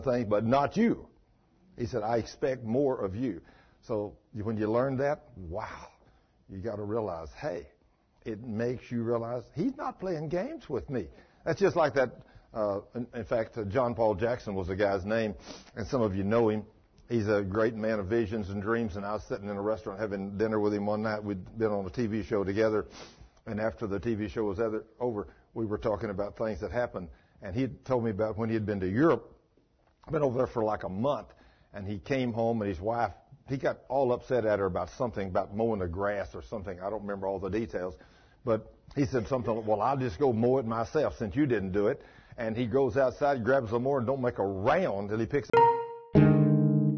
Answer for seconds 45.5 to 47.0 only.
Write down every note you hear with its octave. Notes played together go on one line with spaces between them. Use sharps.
A#4 A#5
D3 D#3 G#3